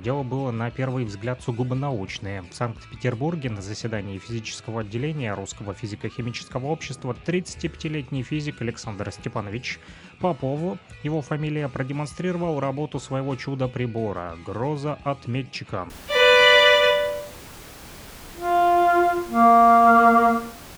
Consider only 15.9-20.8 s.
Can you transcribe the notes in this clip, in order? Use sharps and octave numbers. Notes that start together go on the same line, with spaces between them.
B4 D5
F4
A#3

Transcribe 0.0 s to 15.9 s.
Дело было на первый взгляд сугубо научное. В Санкт-Петербурге на заседании физического отделения Русского физико-химического общества 35-летний физик Александр Степанович Попову, его фамилия, продемонстрировал работу своего чудо-прибора «Гроза отметчика».